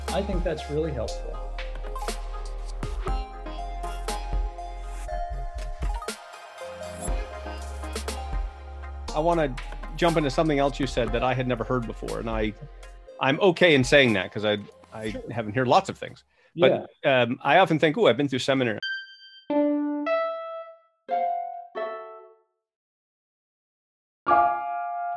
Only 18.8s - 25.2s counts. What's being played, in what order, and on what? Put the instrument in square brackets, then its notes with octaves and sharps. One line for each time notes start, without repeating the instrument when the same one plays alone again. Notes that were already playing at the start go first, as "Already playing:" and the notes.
[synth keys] G6
D4
E5
[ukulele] C5 F5 F#5
F#4 A4 E5
[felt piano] F5 G#5 D6 F6